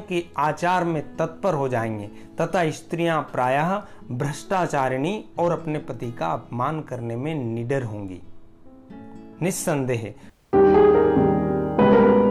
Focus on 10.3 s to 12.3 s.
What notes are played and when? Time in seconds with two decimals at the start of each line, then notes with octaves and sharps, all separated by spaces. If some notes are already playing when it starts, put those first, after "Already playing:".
10.53 D#2 D#3 G3 G4
10.74 G#4
10.95 A#4
11.16 D#2 D#3 G3
11.78 C#2 B2 G3 B4
11.93 A#4
11.99 B4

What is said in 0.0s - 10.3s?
के आचार में तत्पर हो जाएँगे। तथा स्त्रियाँ प्रायः भ्रष्टाचारिणी और अपने पति का अपमान करने में निडर होंगी। निस्संदेह,